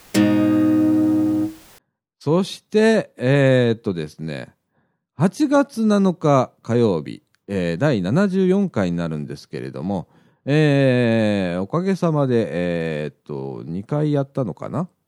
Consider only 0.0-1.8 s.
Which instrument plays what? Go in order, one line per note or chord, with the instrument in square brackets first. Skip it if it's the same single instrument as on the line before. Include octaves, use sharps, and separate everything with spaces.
[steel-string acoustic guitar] G#2 B2 D#4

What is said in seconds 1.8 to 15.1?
そして、えー、っとですね、8月7日火曜日、えー、第74回になるんですけれども、えー、おかげさまで、えー、っと、2回やったのかな、